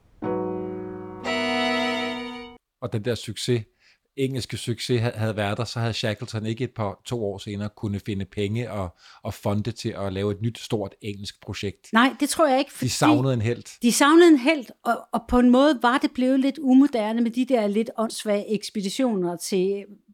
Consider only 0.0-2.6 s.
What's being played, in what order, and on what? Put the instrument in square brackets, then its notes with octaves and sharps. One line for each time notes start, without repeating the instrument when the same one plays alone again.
[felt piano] G#2 F#3 B4
[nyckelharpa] B3 [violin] A#4 F#5 [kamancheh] E5